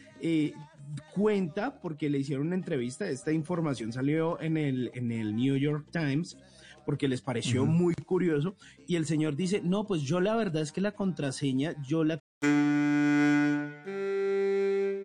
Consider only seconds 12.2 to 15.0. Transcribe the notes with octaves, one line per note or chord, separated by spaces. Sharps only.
D3
G3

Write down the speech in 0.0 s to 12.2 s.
Eh, cuenta, porque le hicieron una entrevista, esta información salió en el, en el New York Times, porque les pareció Ujú. muy curioso. Y el señor dice, no, pues yo la verdad es que la contraseña yo la